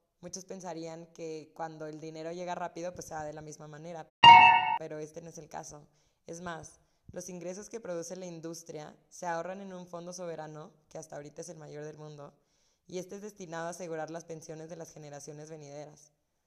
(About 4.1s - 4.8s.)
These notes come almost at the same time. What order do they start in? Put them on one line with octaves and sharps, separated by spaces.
A#5 F#5 A5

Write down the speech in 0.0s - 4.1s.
muchos pensarían que cuando el dinero llega rápido, pues se va de la misma manera,